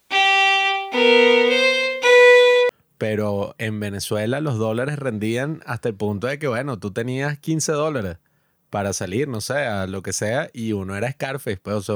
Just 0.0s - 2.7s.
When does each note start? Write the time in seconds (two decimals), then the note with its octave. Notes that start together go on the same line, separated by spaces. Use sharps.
0.11 G4
0.92 B3 A#4
1.49 C5
2.03 B4